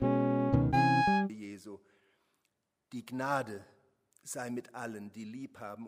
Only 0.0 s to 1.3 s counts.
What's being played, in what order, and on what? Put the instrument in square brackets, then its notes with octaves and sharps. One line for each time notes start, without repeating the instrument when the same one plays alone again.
[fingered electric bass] B2 G#3 [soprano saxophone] C#4
[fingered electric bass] C#2 B2 D#3
[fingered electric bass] C3 E3 C#4 [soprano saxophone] G#5
[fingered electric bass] G3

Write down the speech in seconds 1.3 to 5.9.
Jesu. Die Gnade sei mit allen, die lieb haben